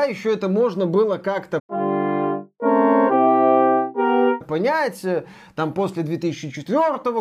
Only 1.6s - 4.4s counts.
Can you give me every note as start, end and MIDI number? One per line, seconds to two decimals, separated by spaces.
1.72 2.38 50
1.72 2.38 55
1.72 2.38 65
2.63 3.10 57
2.63 3.10 60
2.63 3.10 61
2.63 3.10 70
2.63 3.10 72
2.63 3.10 73
3.11 3.88 48
3.11 3.88 60
3.11 3.88 64
3.11 3.88 67
3.97 4.31 59
3.97 4.31 67
3.97 4.31 70